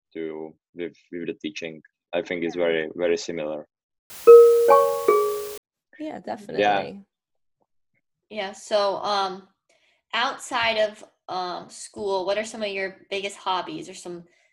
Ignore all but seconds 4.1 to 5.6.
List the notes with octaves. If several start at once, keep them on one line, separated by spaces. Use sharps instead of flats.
A#4
C#5 G#5 C#6
G#4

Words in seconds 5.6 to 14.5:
Yeah, definitely. Yeah. Yeah. So, um, outside of um, school, what are some of your biggest hobbies or some